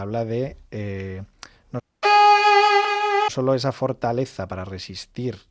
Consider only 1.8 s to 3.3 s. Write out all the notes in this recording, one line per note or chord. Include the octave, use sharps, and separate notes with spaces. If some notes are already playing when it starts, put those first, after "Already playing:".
G#4
G#4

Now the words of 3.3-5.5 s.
solo esa fortaleza para resistir